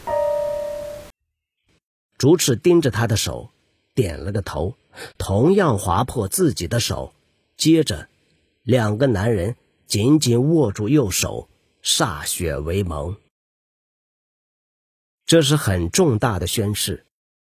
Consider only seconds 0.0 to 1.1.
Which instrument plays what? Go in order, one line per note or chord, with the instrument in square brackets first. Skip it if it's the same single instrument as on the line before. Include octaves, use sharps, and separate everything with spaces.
[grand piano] D5 D#5 A#5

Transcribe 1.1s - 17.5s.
竹赤盯着他的手，点了个头，同样划破自己的手。接着，两个男人紧紧握住右手，歃血为盟。这是很重大的宣誓。